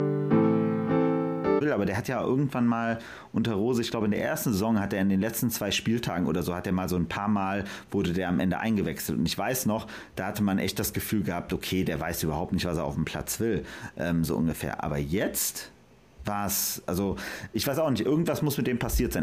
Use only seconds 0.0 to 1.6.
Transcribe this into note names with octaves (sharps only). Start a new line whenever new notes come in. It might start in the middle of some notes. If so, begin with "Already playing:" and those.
Already playing: D3 G3 D4
A2 E3 C4 A4
E3 C4 A4
G3 D4 A4